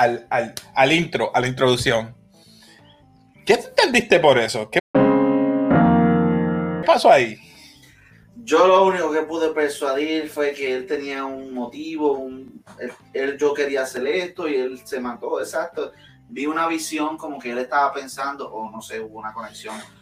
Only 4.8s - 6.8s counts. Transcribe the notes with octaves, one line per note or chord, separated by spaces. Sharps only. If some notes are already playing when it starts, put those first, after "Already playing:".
C#3 G#3 C4
F2 D#3 A#3